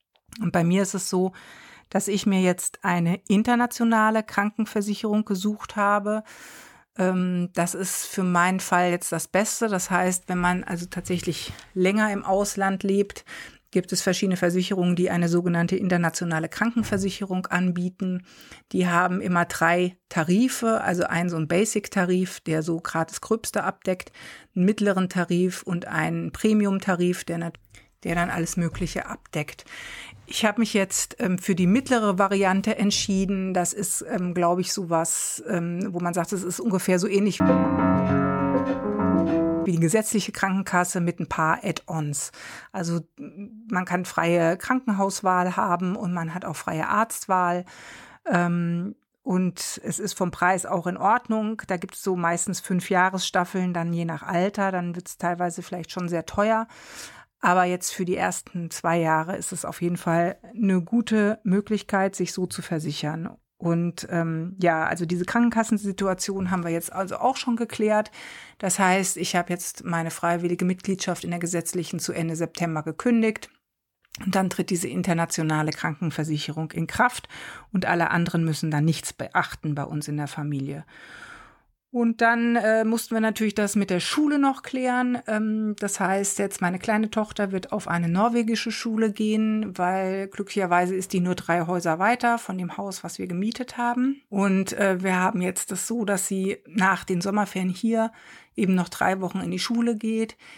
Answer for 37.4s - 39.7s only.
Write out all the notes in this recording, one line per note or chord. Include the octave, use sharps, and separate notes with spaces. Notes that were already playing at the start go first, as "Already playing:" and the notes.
Already playing: F#2 D#3
C4
F#2
F#2
C#3
C#3
C#4
C#4
C4
C4
G#3
F#2
E3
E3